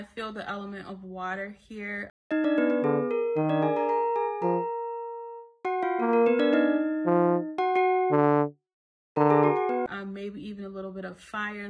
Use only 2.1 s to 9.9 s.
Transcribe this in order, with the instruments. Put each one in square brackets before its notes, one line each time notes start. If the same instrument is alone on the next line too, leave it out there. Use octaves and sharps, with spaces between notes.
[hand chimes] D#4 D#5
D4 D5
B3 B4
B3 B4
[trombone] D3 [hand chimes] G#4
[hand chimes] A#4
[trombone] D#3 [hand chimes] A#4
[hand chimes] D4 D5
G#4 G#5
A#4 A#5
A#4 A#5
G#4 G#5
[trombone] F3 [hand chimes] A#4 A#5
[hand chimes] F#4 F#5
F4 F5
[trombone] A#3 [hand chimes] A#4
[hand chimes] A#4
B3 B4
D4 D5
D#4 D#5
[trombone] F3
[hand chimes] F#4 F#5
F#4 F#5
[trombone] D3
[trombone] D3 [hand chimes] A#4 A#5
[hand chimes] G#4 G#5
F#4 F#5
F#4 F#5
B3 B4